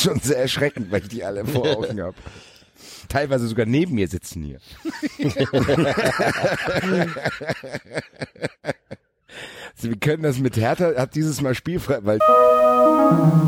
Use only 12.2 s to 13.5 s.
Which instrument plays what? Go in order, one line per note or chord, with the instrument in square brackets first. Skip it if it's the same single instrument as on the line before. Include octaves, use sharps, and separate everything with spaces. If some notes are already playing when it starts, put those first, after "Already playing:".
Already playing: [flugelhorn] D#5
[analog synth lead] B3
D#4
C#4
E3
D#3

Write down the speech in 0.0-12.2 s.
schon sehr erschreckend, weil ich die alle vor Augen habe. Teilweise sogar neben mir sitzen hier. also wir können das mit Hertha, hat dieses Mal spielfrei, weil